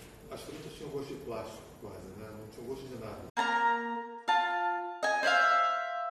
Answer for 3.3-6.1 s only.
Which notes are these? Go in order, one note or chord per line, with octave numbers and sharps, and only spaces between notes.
A#3 A#4 A5 A#5
F4 A5
D#5 G#5
C5 D5 E5 F5